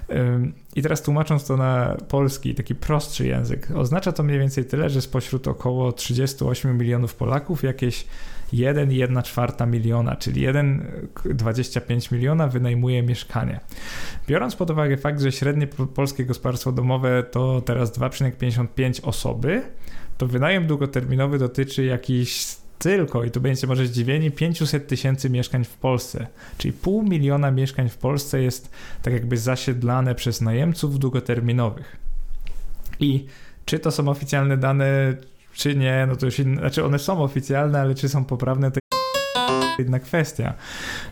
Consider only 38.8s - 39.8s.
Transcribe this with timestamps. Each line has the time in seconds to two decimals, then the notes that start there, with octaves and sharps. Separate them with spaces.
38.92 C5
39.14 C#5
39.35 B3
39.48 C3
39.62 E4